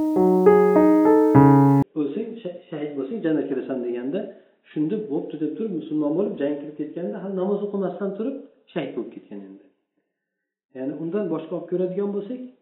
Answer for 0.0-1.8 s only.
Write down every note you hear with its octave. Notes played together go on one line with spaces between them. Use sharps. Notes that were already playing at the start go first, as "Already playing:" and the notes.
Already playing: D#4
F#3
G#4
D#4
A4
C#3